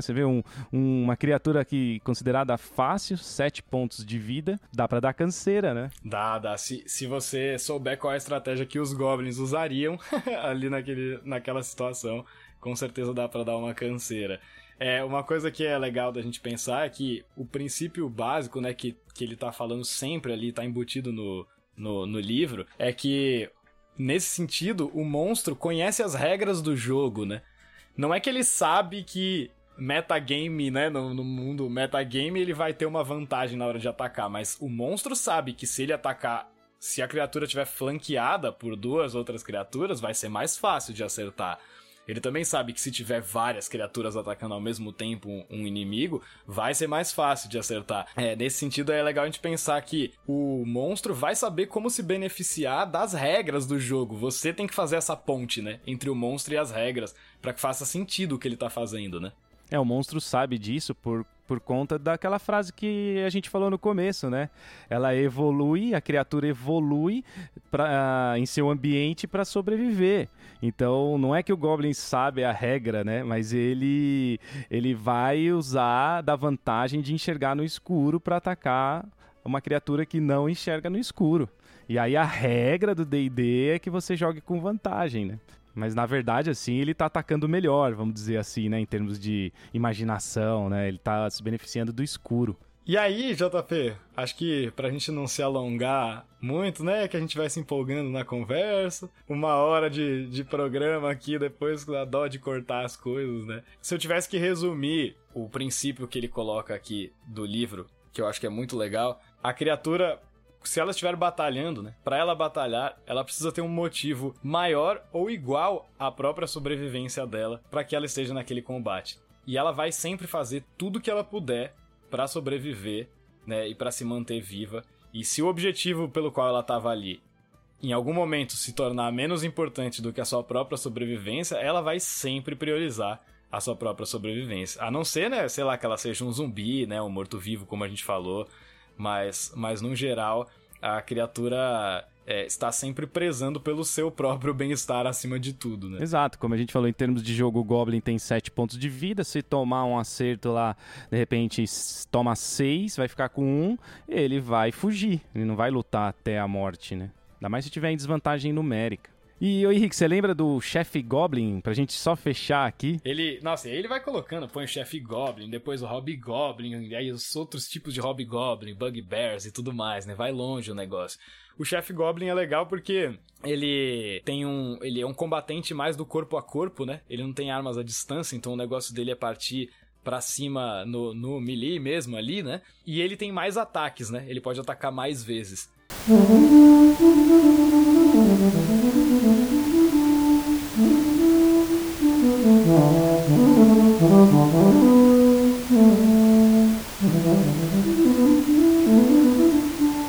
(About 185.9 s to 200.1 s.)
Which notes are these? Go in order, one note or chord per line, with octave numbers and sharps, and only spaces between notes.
A3
G3
A3
D4
D4
E4
D4
E4
D4
D4
D4
D4
E4
D4
A3
G3
G3
E3
A3
B3
D4
B3
A3
B3
D4
E4
D4
A3
E4
D4
D4
E4
D4
B3
A3
E3
D3
E3
D3
B3
D4
A3
A3
A3
E3
G3
D3
E3
G3
D4
B3
B3
A3
G3
A3
G3
D3
E3
E3
G3
D3
E3
G3
E4
E4
B3
B3
D4
D4
E4
A3
B3
D4
B3
E4
D4
D4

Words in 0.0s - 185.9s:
Você vê um, um, uma criatura que considerada fácil, sete pontos de vida, dá para dar canseira, né? Dá, dá. Se, se você souber qual é a estratégia que os goblins usariam ali naquele, naquela situação, com certeza dá para dar uma canseira. É, uma coisa que é legal da gente pensar é que o princípio básico, né, que, que ele tá falando sempre ali, tá embutido no, no, no livro, é que, nesse sentido, o monstro conhece as regras do jogo, né? Não é que ele sabe que metagame, né, no, no mundo metagame, ele vai ter uma vantagem na hora de atacar, mas o monstro sabe que se ele atacar se a criatura estiver flanqueada por duas outras criaturas, vai ser mais fácil de acertar. Ele também sabe que se tiver várias criaturas atacando ao mesmo tempo um inimigo, vai ser mais fácil de acertar. É, nesse sentido é legal a gente pensar que o monstro vai saber como se beneficiar das regras do jogo. Você tem que fazer essa ponte, né, entre o monstro e as regras, para que faça sentido o que ele tá fazendo, né? É, o monstro sabe disso por por conta daquela frase que a gente falou no começo, né? Ela evolui, a criatura evolui pra, em seu ambiente para sobreviver. Então, não é que o Goblin sabe a regra, né? Mas ele, ele vai usar da vantagem de enxergar no escuro para atacar uma criatura que não enxerga no escuro. E aí a regra do D&D é que você jogue com vantagem, né? Mas na verdade, assim, ele tá atacando melhor, vamos dizer assim, né? Em termos de imaginação, né? Ele tá se beneficiando do escuro. E aí, JP, acho que pra gente não se alongar muito, né? Que a gente vai se empolgando na conversa. Uma hora de, de programa aqui, depois dá dó de cortar as coisas, né? Se eu tivesse que resumir o princípio que ele coloca aqui do livro, que eu acho que é muito legal, a criatura se ela estiver batalhando, né? Para ela batalhar, ela precisa ter um motivo maior ou igual à própria sobrevivência dela para que ela esteja naquele combate. E ela vai sempre fazer tudo que ela puder para sobreviver, né, e para se manter viva. E se o objetivo pelo qual ela estava ali em algum momento se tornar menos importante do que a sua própria sobrevivência, ela vai sempre priorizar a sua própria sobrevivência. A não ser, né, sei lá, que ela seja um zumbi, né, um morto-vivo, como a gente falou, mas, mas no geral, a criatura é, está sempre prezando pelo seu próprio bem-estar acima de tudo, né? Exato, como a gente falou, em termos de jogo, o Goblin tem 7 pontos de vida. Se tomar um acerto lá, de repente toma 6, vai ficar com 1, um, ele vai fugir. Ele não vai lutar até a morte, né? Ainda mais se tiver em desvantagem numérica. E, ô Henrique, você lembra do chefe Goblin? Pra gente só fechar aqui. Ele, nossa, ele vai colocando, põe o chefe Goblin, depois o Hobgoblin, e aí os outros tipos de Hobgoblin, Bugbears e tudo mais, né? Vai longe o negócio. O chefe Goblin é legal porque ele tem um. Ele é um combatente mais do corpo a corpo, né? Ele não tem armas à distância, então o negócio dele é partir para cima no, no melee mesmo ali, né? E ele tem mais ataques, né? Ele pode atacar mais vezes.